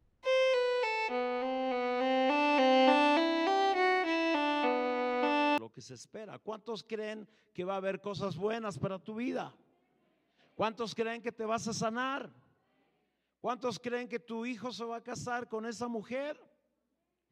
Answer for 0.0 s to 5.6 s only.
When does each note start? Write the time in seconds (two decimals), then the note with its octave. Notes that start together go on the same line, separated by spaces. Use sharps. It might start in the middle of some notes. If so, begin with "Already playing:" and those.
0.24 C5
0.53 B4
0.82 A4
1.11 B3
1.41 C4
1.71 B3
2.00 C4
2.29 D4
2.58 C4
2.88 D4
3.17 E4
3.47 G4
3.75 F#4
4.05 E4
4.34 D4
4.63 B3
5.23 D4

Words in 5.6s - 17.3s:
lo que se espera. ¿Cuántos creen que va a haber cosas buenas para tu vida? ¿Cuántos creen que te vas a sanar? ¿Cuántos creen que tu hijo se va a casar con esa mujer?